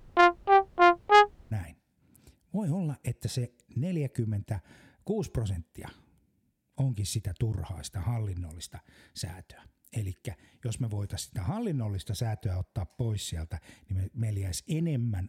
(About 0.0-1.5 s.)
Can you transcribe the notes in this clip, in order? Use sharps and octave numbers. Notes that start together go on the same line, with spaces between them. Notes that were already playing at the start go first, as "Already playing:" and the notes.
F4
G4
F4
G#4